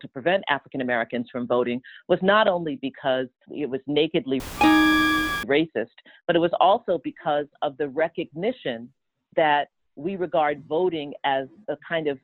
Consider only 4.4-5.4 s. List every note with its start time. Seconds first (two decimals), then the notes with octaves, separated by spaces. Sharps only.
4.61 D#4 G#5 D6 G#6